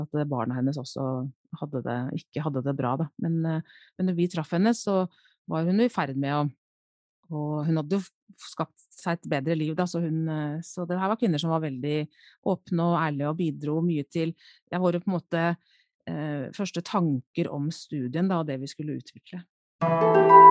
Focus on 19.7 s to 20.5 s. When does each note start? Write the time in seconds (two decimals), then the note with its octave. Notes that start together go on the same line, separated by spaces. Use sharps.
19.81 E3
20.01 A4
20.14 G4
20.29 B5